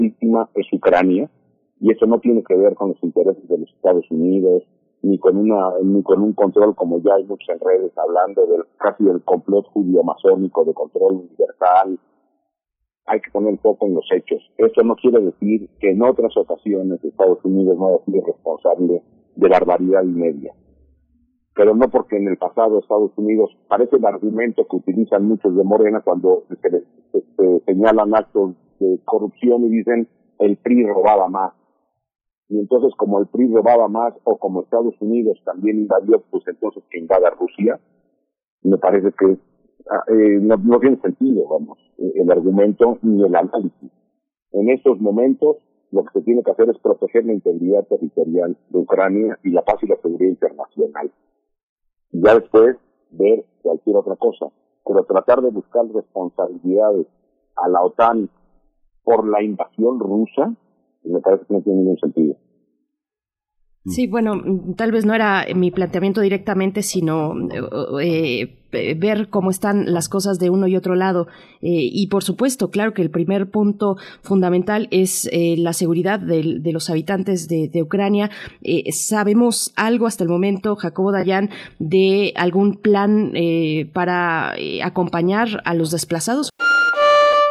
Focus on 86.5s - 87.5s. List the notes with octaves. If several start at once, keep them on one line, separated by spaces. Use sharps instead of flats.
F6
D5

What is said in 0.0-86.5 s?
víctima es Ucrania y eso no tiene que ver con los intereses de los Estados Unidos ni con una ni con un control como ya hay muchas redes hablando del casi del complot judío masónico de control universal hay que poner foco en los hechos. Esto no quiere decir que en otras ocasiones Estados Unidos no haya sido responsable de barbaridad y media. Pero no porque en el pasado Estados Unidos parece el argumento que utilizan muchos de Morena cuando se, se señalan actos de corrupción y dicen el PRI robaba más. Y entonces como el PRI robaba más o como Estados Unidos también invadió, pues entonces que invada Rusia, me parece que Ah, eh, no, no tiene sentido, vamos, eh, el argumento ni el análisis. En estos momentos, lo que se tiene que hacer es proteger la integridad territorial de Ucrania y la paz y la seguridad internacional. Ya después, ver cualquier otra cosa. Pero tratar de buscar responsabilidades a la OTAN por la invasión rusa, me parece que no tiene ningún sentido. Sí, bueno, tal vez no era mi planteamiento directamente, sino eh, ver cómo están las cosas de uno y otro lado. Eh, y por supuesto, claro que el primer punto fundamental es eh, la seguridad de, los habitantes de, de Ucrania. ¿Sabemos algo hasta el momento, Jacobo Dayan, de algún plan para acompañar a los desplazados?